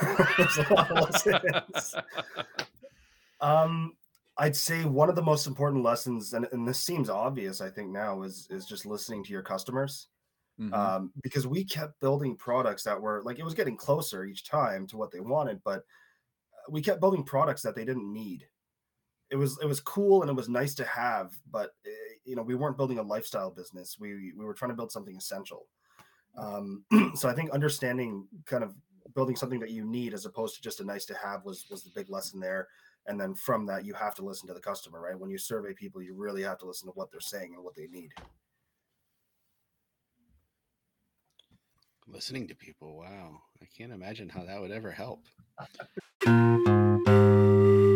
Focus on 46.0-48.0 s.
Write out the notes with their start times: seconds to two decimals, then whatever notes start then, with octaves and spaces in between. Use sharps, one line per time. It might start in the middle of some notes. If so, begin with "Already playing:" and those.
46.21 G4
46.26 A#2 F4
46.66 G#2
47.06 G#2 G4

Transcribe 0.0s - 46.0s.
There's a lot of lessons. um, I'd say one of the most important lessons, and, and this seems obvious, I think now, is is just listening to your customers. Mm-hmm. Um, because we kept building products that were like it was getting closer each time to what they wanted, but we kept building products that they didn't need. It was it was cool and it was nice to have, but eh, you know we weren't building a lifestyle business. We we were trying to build something essential. Um, so I think understanding kind of building something that you need as opposed to just a nice to have was was the big lesson there and then from that you have to listen to the customer right when you survey people you really have to listen to what they're saying and what they need listening to people wow i can't imagine how that would ever help